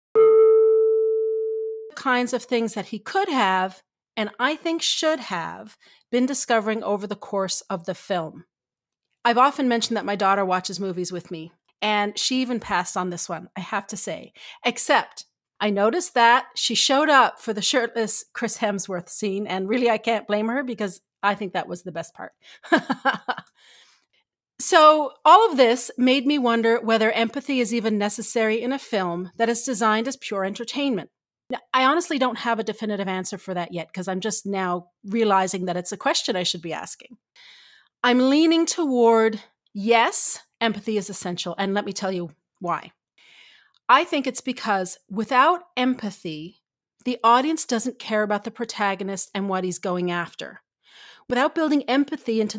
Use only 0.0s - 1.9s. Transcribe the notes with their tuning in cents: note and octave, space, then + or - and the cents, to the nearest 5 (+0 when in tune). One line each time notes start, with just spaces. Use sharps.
A4 +5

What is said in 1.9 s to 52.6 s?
kinds of things that he could have, and I think should have, been discovering over the course of the film. I've often mentioned that my daughter watches movies with me, and she even passed on this one, I have to say. Except I noticed that she showed up for the shirtless Chris Hemsworth scene, and really I can't blame her because I think that was the best part. so, all of this made me wonder whether empathy is even necessary in a film that is designed as pure entertainment. Now, I honestly don't have a definitive answer for that yet because I'm just now realizing that it's a question I should be asking. I'm leaning toward yes, empathy is essential. And let me tell you why. I think it's because without empathy, the audience doesn't care about the protagonist and what he's going after. Without building empathy into